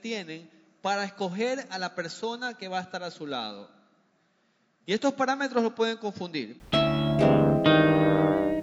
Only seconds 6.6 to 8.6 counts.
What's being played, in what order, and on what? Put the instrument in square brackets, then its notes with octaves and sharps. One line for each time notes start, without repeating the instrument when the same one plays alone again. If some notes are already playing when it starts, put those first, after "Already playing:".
[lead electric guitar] D2 E5 [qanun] C#4 E4
[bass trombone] G2 [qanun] E3 G#3 C4
[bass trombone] G2 [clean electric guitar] D#3 [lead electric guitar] D#4